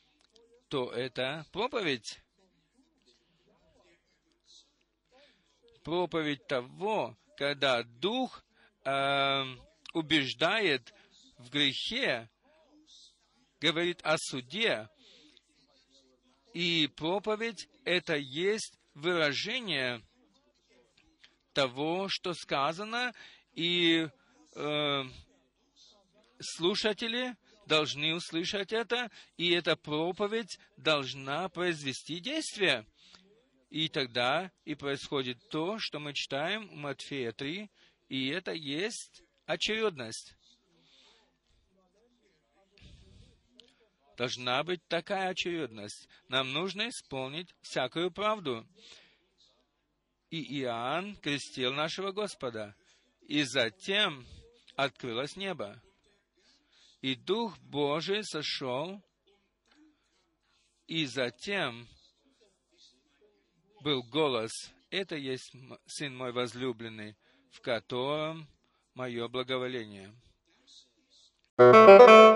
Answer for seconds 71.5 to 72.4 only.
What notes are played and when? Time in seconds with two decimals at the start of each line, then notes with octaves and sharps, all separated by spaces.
71.59 B2
71.73 A3
71.87 G3
71.99 B3
72.07 A3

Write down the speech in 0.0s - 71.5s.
то это проповедь. Проповедь того, когда Дух э, убеждает в грехе, говорит о суде, и проповедь— это есть выражение того, что сказано, и э, слушатели должны услышать это, и эта проповедь должна произвести действие. И тогда и происходит то, что мы читаем в Матфея 3, и это есть очередность. Должна быть такая очередность. Нам нужно исполнить всякую правду. И Иоанн крестил нашего Господа. И затем открылось небо и Дух Божий сошел, и затем был голос, это есть Сын мой возлюбленный, в котором мое благоволение.